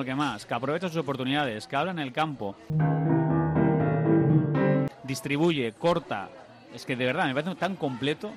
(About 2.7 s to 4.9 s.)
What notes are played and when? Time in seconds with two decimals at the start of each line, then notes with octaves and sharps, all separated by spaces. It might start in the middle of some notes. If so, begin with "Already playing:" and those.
Already playing: D#3
2.80 C#2
3.05 C3 E3
3.30 E2
3.55 C3 E3 G3 A#3
3.80 B1
4.04 A2 E3 G3
4.21 C#3
4.30 D3 D#3
4.55 G3 C4